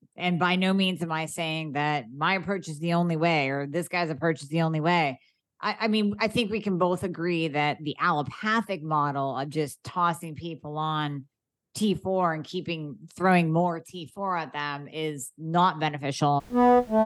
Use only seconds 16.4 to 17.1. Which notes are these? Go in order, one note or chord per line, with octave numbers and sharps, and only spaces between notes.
B3
A3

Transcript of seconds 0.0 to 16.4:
and by no means am I saying that my approach is the only way or this guy's approach is the only way. I, I, mean, I think we can both agree that the allopathic model of just tossing people on T4 and keeping throwing more T4 at them is not beneficial.